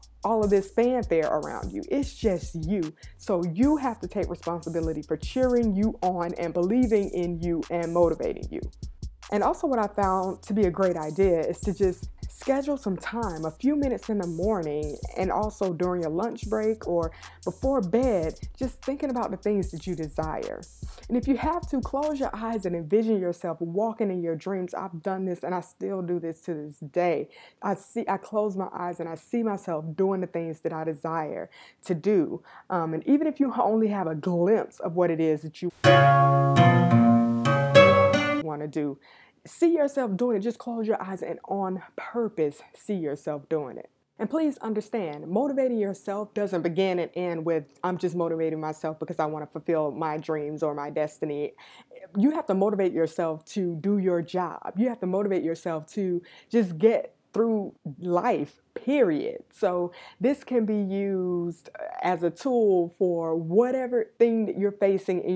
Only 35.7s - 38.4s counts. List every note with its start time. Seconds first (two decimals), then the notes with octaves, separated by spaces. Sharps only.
35.84 C#3 F4 C#5
36.56 B2 F3
36.91 A#2
37.45 C#3
37.75 G2 C#5 E5
38.13 D4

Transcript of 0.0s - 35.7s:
all of this fanfare around you. It's just you. So you have to take responsibility for cheering you on and believing in you and motivating you. And also, what I found to be a great idea is to just schedule some time, a few minutes in the morning, and also during your lunch break or before bed, just thinking about the things that you desire. And if you have to, close your eyes and envision yourself walking in your dreams. I've done this and I still do this to this day. I see, I close my eyes and I see myself doing the things that I desire to do. Um, and even if you only have a glimpse of what it is that you